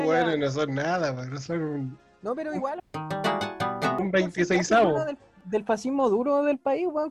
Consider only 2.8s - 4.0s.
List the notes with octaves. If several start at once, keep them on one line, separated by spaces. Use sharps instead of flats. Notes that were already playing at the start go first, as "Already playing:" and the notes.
D#3
G3
G3 G#3 A#3 E4 F#4 D5
F#5 G#5 A5
B2 G3 B3
C3 G#3 B3 F#4 E5 A#5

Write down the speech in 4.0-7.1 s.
un un porcentaje, 26avo. bueno, del, del fascismo duro del país, weón,